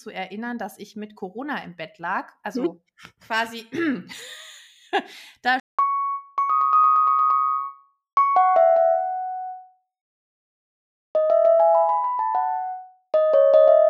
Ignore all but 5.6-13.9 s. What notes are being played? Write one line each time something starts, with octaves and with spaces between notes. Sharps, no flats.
C#6
C#6
D#6
C#6
D#6
C#6
D#6
C#6
D#6
C#6
C#6
F#5
E5
F#5
D#5
E5
E5
G#5
B5
B5
B5
A5
F#5
D#5
C#5
D#5
E5